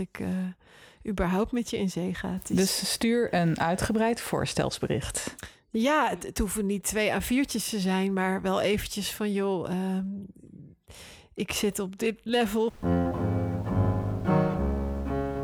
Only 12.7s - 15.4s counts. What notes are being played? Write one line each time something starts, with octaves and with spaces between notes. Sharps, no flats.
F2
F2 G#2
G#1 F#2
D#3 F#3
C#2
C#3